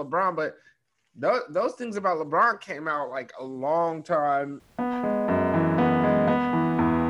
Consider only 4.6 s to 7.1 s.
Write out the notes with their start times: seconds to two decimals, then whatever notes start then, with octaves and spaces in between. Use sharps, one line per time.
4.79 B3
5.03 G#3
5.28 F#2
5.54 E3
5.78 B3
6.04 G#3
6.28 B3
6.53 E3
6.79 E2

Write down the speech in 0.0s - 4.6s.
LeBron, but those, those things about LeBron came out like a long time.